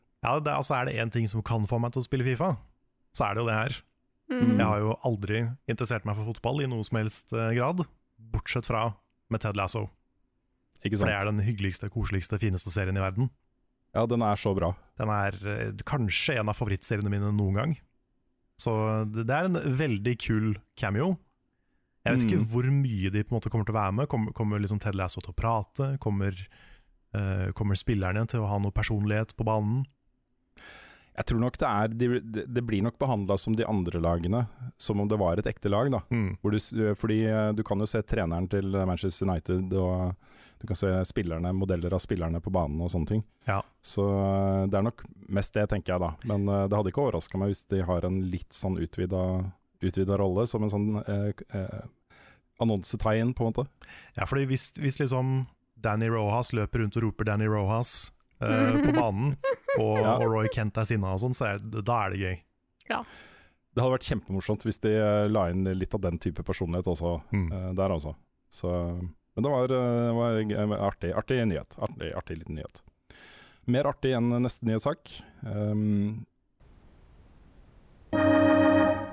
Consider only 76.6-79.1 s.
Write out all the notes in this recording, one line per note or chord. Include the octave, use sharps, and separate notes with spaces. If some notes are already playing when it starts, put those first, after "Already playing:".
G2 C#4 D#4 D#5